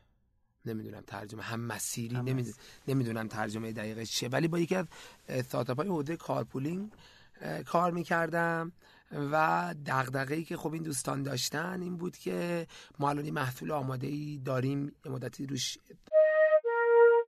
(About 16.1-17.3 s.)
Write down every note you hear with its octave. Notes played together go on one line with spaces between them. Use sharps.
D#5
A#4